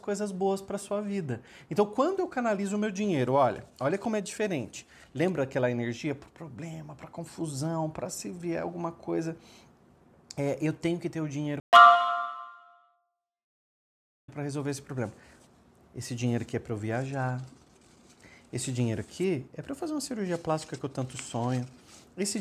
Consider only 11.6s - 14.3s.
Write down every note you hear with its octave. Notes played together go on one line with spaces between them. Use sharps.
F5 C6 D6 E6 F6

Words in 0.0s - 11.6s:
coisas boas para sua vida. Então, quando eu canalizo o meu dinheiro, olha, olha como é diferente. Lembra aquela energia para problema, para confusão, para se vier alguma coisa, é, eu tenho que ter o dinheiro